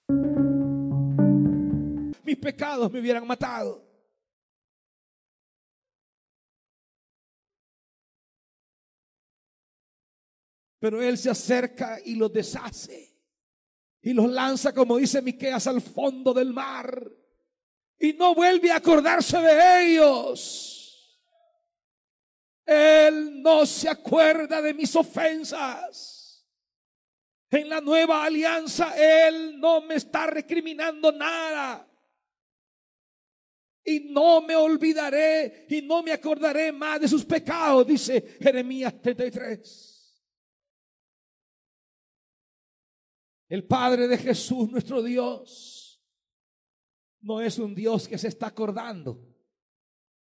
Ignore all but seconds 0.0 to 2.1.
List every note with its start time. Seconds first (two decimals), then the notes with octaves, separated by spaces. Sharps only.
0.09 C#2 C#4
0.23 D4
0.36 C#2 C#4
0.64 C#2
0.91 C#3
1.19 G3 D4
1.46 D2
1.73 D2